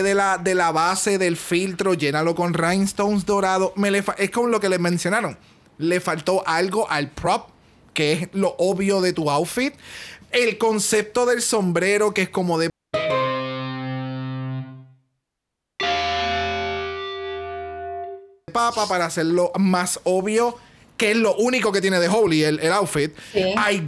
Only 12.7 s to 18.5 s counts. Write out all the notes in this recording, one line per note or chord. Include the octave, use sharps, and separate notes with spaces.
E3 D#5
C3 C5
G4 F5